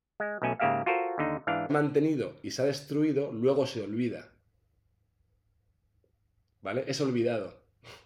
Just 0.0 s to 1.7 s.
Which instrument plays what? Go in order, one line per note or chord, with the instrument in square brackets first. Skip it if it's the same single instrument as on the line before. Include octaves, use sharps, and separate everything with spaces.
[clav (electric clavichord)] G#3
B1 B2 A3 C#4 G#5
G#2 C#3 A#3 G4 E5 F5
F4 F#4 A4 A#4 C5
D#2 D3 D#4
G#2 E3 D4 F5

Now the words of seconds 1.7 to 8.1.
mantenido y se ha destruido, luego se olvida. ¿Vale? Es olvidado.